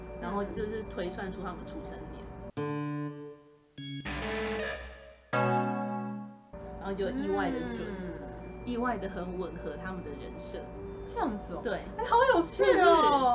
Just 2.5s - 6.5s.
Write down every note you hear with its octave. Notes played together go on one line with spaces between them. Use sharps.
D3
C#3 C#4
B1 G2 D3
G#2 A3
C#5 D#5
B2 G#3 C#4 E7